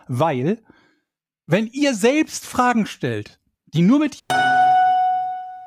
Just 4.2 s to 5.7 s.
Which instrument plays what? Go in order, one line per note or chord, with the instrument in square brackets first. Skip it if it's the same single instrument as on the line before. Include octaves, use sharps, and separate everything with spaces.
[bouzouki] F#5